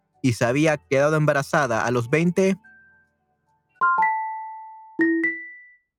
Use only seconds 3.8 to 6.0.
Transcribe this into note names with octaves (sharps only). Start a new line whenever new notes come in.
C6 F6
A5 B6
E4 A#6
B6